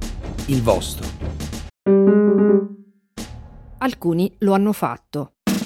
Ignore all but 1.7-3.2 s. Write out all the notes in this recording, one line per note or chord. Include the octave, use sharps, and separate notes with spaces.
G3
G#3
G3
G#3
G3